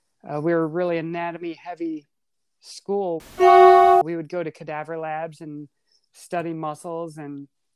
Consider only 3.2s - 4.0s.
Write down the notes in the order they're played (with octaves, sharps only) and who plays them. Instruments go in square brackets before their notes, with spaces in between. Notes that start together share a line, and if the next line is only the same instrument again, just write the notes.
[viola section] F#4 [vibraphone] F5 G5 D#6